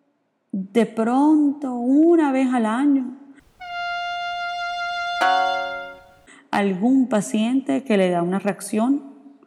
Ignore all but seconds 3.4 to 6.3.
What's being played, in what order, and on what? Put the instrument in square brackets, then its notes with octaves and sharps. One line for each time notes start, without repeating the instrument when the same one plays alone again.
[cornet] F5
[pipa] F#3 C#4 F#5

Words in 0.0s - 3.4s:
de pronto, una vez al año,